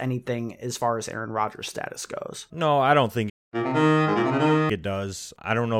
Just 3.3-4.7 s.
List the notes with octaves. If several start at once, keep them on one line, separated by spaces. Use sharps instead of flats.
A#2
C3
D#3
G#2
A#2
C3
C#3
D#3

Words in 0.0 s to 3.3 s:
anything as far as Aaron Rodgers' status goes? No, I don't think